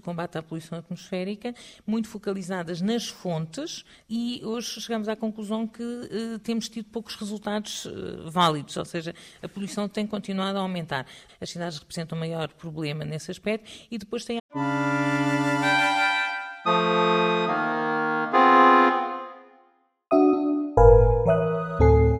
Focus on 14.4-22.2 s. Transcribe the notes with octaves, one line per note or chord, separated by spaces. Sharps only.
C#3 D4 F5 A5 B5
G5
F3 A3 D#6
D#3 A#3
B3 C4 F4 G#4
D4 F#4 E5 D#6
D4
G1 A2 A#4 B4 F5 G#5
E3 A#4 C#5 E5 D#6 F#6
D2 A2 C4 A4 G#5 C7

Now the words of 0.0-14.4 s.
combate à poluição atmosférica, muito focalizadas nas fontes e hoje chegamos à conclusão que eh, temos tido poucos resultados eh, válidos, ou seja, a poluição tem continuado a aumentar. As cidades representam o maior problema nesse aspecto e depois tem